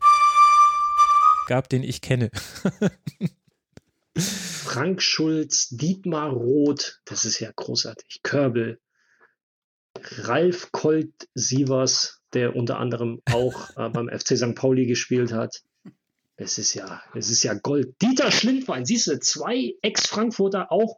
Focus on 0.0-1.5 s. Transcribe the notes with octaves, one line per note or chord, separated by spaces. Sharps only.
D6
D6
D6
D#6